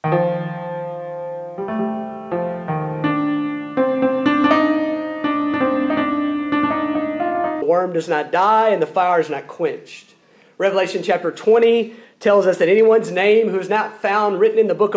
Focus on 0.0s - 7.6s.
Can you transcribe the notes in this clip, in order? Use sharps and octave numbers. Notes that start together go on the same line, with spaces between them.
D#3
F3
G3
A3
G3
F3
D#3
D4
C4
C4
D4
D4
D#4
D4
D4
C4
D#4
D4
D4
D4
D#4
D#4
F4
F4
D#4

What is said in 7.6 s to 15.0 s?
worm does not die and the fire is not quenched. Revelation chapter 20 tells us that anyone's name who is not found written in the book